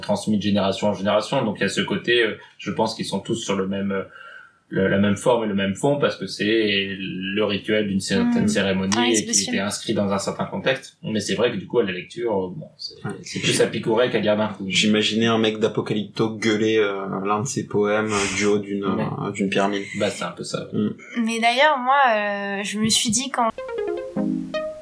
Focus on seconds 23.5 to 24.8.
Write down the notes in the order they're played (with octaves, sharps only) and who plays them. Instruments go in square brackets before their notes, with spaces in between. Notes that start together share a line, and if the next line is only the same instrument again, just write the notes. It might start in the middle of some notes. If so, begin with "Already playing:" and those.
[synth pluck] C5
A#4
G#4
F4
C5
F3 G#3 C4 D#4
D#5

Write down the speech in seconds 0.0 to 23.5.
transmis de génération en génération. Donc il y a ce côté, euh, je pense qu'ils sont tous sur le même euh, le- la même forme et le même fond parce que c'est le rituel d'une certaine Mm. cérémonie et qui était inscrit dans un certain contexte. Mais c'est vrai que du coup à la lecture, euh, bon, c'est plus à picorer qu'à garder un coup. J'imaginais un mec d'Apocalypto gueuler euh, l'un de ses poèmes euh, du haut d'une Ouais. euh, d'une pyramide. Bah c'est un peu ça. Mais d'ailleurs, moi, euh, je me suis dit quand